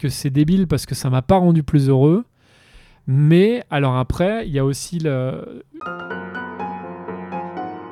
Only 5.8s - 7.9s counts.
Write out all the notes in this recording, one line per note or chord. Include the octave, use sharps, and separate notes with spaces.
D#6
F3 F6
F6
F#2 F#6
B3 F#6
F#2 G#5
F3
F#2
F3 G#5
G#2 F#5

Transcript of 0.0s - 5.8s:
que c'est débile parce que ça m'a pas rendu plus heureux. Mais alors après, il y a aussi le.